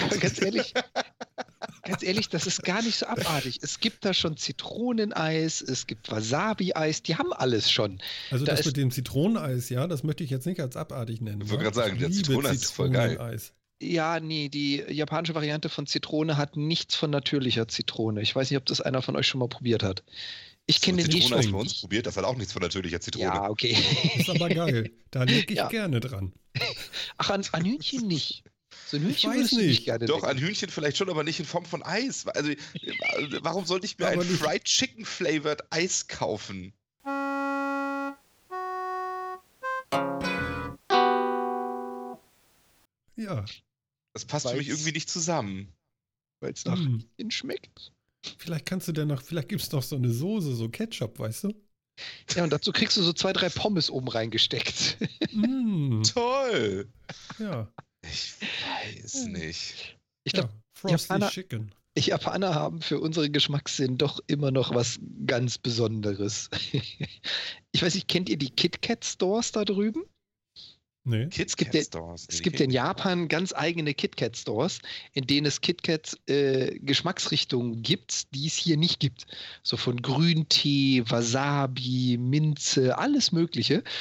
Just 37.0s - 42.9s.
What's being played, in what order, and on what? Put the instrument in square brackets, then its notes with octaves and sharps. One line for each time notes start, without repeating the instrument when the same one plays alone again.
[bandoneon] C#4
F#4
C5
[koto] C#3 F3
[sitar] A#2 B4 [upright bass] F#3
[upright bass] E1
[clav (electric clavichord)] B3 F#4 G4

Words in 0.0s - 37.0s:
Ganz ehrlich, ganz ehrlich, das ist gar nicht so abartig. Es gibt da schon Zitroneneis, es gibt Wasabi-Eis, die haben alles schon. Also Da das mit dem Zitroneneis, ja, das möchte ich jetzt nicht als abartig nennen. Ich wollte wa? gerade sagen, der Zitroneneis ist voll geil. Ja, nee, die japanische Variante von Zitrone hat nichts von natürlicher Zitrone. Ich weiß nicht, ob das einer von euch schon mal probiert hat. Ich kenne den Zitrone habe ich schon. bei uns probiert, das hat auch nichts von natürlicher Zitrone. Ja, okay. Ist aber geil. Da lege ich Ja. gerne dran. Ach, an, an Hühnchen nicht. So ein Hühnchen weiß würdest du nicht. nicht gerne Doch, an Hühnchen vielleicht schon, aber nicht in Form von Eis. Also, warum sollte ich mir Aber ein nicht- Fried Chicken Flavored Eis kaufen?